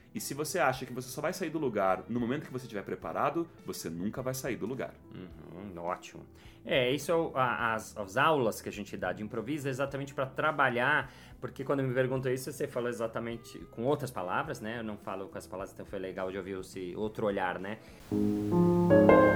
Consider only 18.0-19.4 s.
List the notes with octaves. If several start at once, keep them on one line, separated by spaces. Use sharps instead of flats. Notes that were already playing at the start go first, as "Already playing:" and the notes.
G#2
F3
G#2 C#5
C5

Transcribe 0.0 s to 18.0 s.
E se você acha que você só vai sair do lugar no momento que você estiver preparado, você nunca vai sair do lugar. Uhum, ótimo. É, isso é o- as, as aulas que a gente dá de improviso é exatamente para trabalhar, porque quando me perguntou isso, você falou exatamente com outras palavras, né? Eu não falo com as palavras, então foi legal de ouvir esse outro olhar, né?